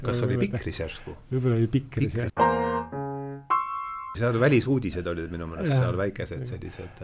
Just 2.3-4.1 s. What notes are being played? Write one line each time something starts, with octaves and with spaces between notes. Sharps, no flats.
E2 A#3 C5 A#5
C#3
C6 C#6 E6